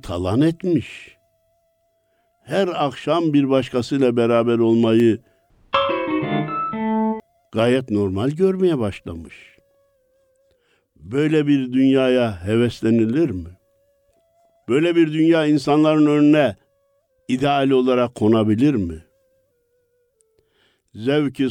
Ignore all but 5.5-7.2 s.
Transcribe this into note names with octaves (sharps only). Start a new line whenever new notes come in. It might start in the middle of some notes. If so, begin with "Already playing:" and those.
C#5 C6 D6 E6
E4 F#4 C5
D#4 F#4
D3 D#3 G#3 F4
E6
A3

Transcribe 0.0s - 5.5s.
talan etmiş. Her akşam bir başkasıyla beraber olmayı